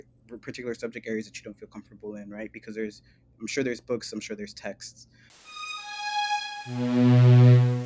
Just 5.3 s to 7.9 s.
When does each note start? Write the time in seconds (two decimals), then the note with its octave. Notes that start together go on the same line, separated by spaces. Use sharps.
5.43 D#6
5.76 G#5
6.65 B2